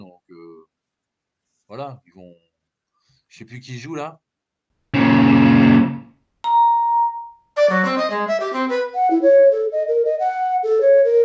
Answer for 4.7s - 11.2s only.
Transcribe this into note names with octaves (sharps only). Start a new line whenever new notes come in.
A#2 C#3
A#5
D5
F#3
C4
D#5
G#3
E5
G4
C4
B4
F#5
E4
C#5
A4
D#5
A#4
D#5
F#5
A4
C#5
A#4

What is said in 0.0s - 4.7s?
Donc euh, voilà, ils vont. Je sais plus qui joue là.